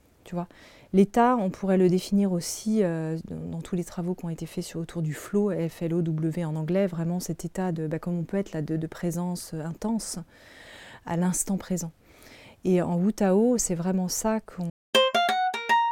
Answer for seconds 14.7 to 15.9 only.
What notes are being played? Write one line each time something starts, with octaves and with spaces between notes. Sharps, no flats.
C5
F5
F#5
A#4
A#5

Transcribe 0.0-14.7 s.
Tu vois, l'état, on pourrait le définir aussi euh, dans, tous les travaux qui ont été faits sur autour du flow, F-L-O-W en anglais, vraiment cet état de, bah, comme on peut être là, de, de présence intense à l'instant présent. Et en Wu Tao, c'est vraiment ça